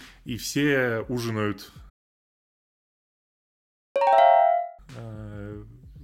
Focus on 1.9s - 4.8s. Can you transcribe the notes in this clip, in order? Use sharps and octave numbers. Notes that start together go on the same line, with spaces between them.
C#5
A#5
G5
E5
F5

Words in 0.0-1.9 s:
и все ужинают